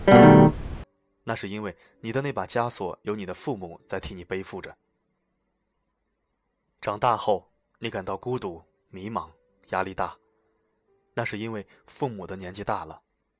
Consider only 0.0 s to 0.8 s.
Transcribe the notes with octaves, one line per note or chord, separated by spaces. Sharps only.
B2 D#3 G3 A3 A#3